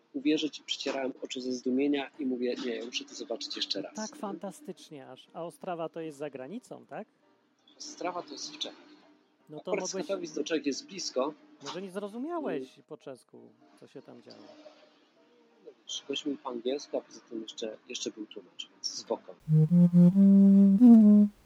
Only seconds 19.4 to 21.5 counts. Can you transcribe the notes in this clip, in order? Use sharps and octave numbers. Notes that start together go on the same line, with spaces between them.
D#3
F3
F3
G3
B3
A#3
A3
G#3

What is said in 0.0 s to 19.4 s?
uwierzyć, przecierałem oczy ze zdumienia i mówię, nie, ja muszę to zobaczyć jeszcze raz. Tak fantastycznie aż. A Ostrawa to jest za granicą, tak? Strawa to jest w Czechach. No to mogłeś, Katowic do Czech jest blisko. może nie zrozumiałeś po czesku, co się tam działo. No, wiesz, Gość mówił po angielsku, a poza tym jeszcze, jeszcze był tłumacz, więc spoko,